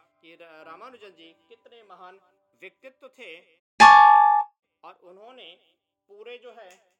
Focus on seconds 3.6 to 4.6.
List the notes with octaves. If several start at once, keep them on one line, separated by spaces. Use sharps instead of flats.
G#5 A5 C#6 D6